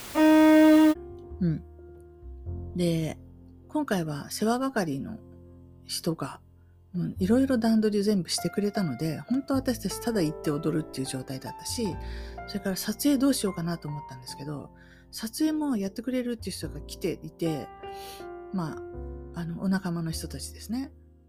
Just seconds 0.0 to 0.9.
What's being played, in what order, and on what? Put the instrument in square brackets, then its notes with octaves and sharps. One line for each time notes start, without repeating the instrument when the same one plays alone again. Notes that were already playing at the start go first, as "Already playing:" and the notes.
[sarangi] D#4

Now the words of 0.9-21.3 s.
うん。で、今回は世話係の人が、いろいろ段取り全部してくれたので、本当私たちただ行って踊るっていう状態だったし、それから撮影どうしようかなと思ったんですけど、撮影もやってくれるっていう人が来ていて、まあ、あの、お仲間の人たちですね。